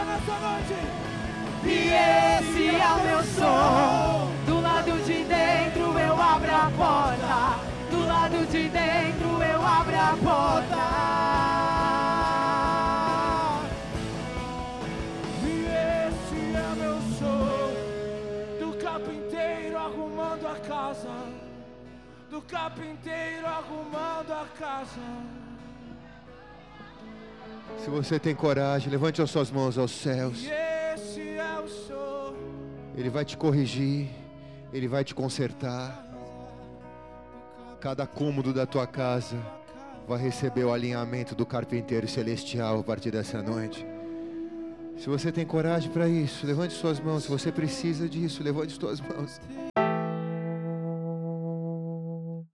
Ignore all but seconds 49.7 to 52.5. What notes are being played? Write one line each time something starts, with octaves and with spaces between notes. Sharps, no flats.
E3 A3 G4 E5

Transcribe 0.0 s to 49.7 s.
E esse é o meu som. Do lado de dentro eu abro a porta. Do lado de dentro eu abro a porta. E esse é meu som do carpinteiro arrumando a casa, do carpinteiro arrumando a casa. Se você tem coragem, levante as suas mãos aos céus. E Ele vai te corrigir, Ele vai te consertar. Cada cômodo da tua casa vai receber o alinhamento do carpinteiro celestial a partir dessa noite. Se você tem coragem para isso, levante suas mãos. Se você precisa disso, levante suas mãos.